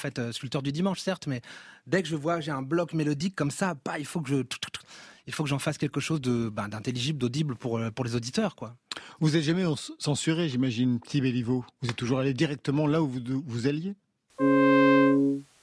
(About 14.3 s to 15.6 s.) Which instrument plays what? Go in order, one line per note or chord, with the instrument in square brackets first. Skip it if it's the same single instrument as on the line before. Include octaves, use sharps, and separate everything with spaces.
[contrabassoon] C#3 [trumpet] C5